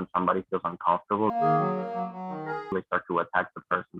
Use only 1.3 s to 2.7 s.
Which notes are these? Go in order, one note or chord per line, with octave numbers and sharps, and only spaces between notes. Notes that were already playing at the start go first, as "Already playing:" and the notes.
Already playing: A#3
D#3 G#4
F#3
A#3
F#3
F#3
D#3
G#4 A#4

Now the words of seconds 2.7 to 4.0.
they start to attack the person